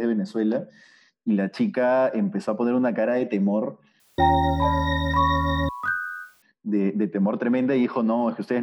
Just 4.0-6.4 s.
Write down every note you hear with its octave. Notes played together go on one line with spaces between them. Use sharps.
D#2 C#4 F4 G5 A#5 A#6
D5 A5 B5
B5 C#6
D#6 F#6 G6